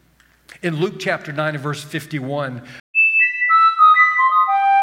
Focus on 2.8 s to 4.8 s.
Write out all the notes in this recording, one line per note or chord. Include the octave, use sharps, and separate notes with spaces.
E7
B6
E6
D#6
B6
C6
D#6
G5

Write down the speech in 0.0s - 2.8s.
In Luke chapter 9 and verse 51,